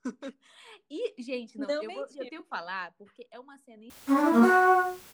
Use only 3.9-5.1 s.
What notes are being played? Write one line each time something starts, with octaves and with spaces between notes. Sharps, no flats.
C#4
D4
E4
A#3
F#4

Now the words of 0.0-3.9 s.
E, gente, não, Não eu, vou- eu tenho que falar, porque é uma cena em